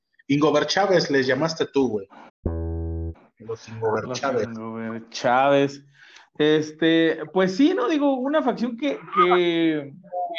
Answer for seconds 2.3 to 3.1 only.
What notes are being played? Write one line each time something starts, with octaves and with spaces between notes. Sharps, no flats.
E2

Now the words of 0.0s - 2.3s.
Ingober Chávez les llamaste tú, güey.